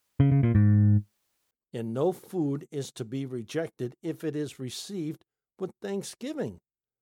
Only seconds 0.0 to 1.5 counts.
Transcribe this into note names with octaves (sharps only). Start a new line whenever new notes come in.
C#3
C#3
A#2
G#2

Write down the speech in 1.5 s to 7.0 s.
and no food is to be rejected if it is received with thanksgiving